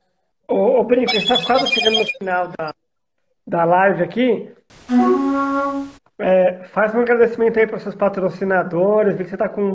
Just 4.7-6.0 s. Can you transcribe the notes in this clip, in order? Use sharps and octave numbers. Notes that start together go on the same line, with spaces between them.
B3
F#4
C#4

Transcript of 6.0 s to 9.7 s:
É, faz um agradecimento aí para os seus patrocinadores, vi que você está com um